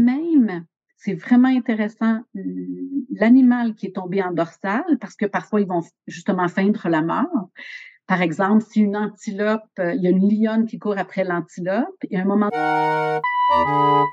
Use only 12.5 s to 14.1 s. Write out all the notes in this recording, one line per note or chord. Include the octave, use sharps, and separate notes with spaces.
D#3 A#4 F#5
B5
E2 D5 A#5
D3 G#4